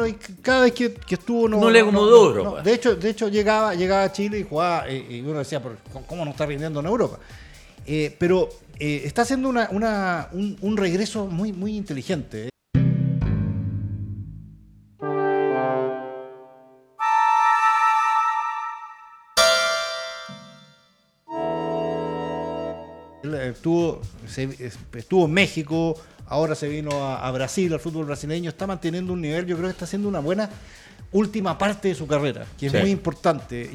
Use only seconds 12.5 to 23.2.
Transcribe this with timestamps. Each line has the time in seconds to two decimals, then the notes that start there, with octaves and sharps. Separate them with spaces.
12.74 C3 E3 F3 G3
13.21 G#1 F#2
15.02 D3 G4
15.51 C3
16.99 A5 A#5 D6 E6
19.37 C5 D5 E5 F5 A#5 D6
21.30 E2 D3 E4 A#5